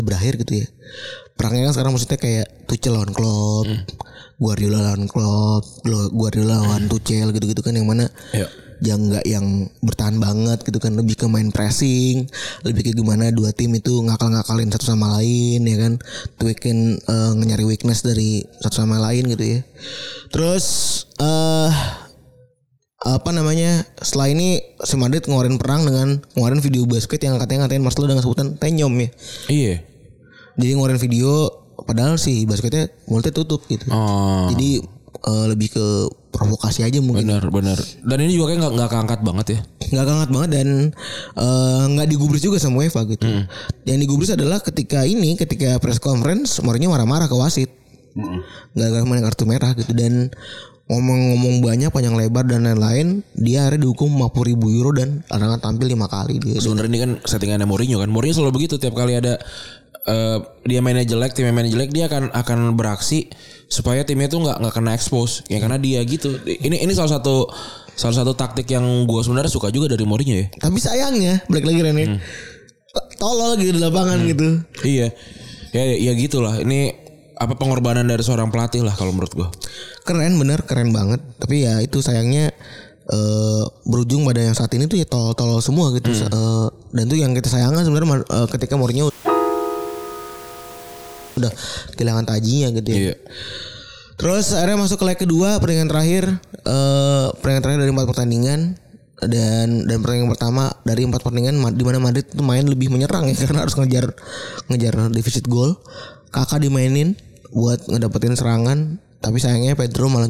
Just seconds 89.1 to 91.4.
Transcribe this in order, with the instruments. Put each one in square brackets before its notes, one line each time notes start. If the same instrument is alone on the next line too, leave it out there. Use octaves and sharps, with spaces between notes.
[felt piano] E4 F4 G#4 B4 A#5 D#6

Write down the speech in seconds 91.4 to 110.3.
udah kehilangan tajinya gitu ya. Iya. Terus akhirnya masuk ke leg kedua pertandingan terakhir eh pertandingan terakhir dari empat pertandingan dan dan pertandingan pertama dari empat pertandingan di mana Madrid itu main lebih menyerang ya karena harus ngejar ngejar defisit gol. Kakak dimainin buat ngedapetin serangan tapi sayangnya Pedro malah